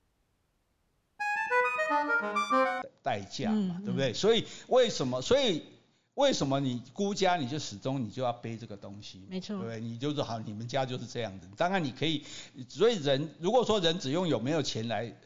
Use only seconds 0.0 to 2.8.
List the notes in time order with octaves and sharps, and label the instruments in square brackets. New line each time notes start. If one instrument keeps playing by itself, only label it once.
[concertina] G#5
A5
B4
D#6
D#5
D4
A#4
G#3
D6
C4
F#5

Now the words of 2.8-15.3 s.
代价嘛，对不对？所以为什么？所以。为什么你孤家你就始终你就要背这个东西？没错，对不对？你就是好，你们家就是这样子。当然你可以，所以人如果说人只用有没有钱来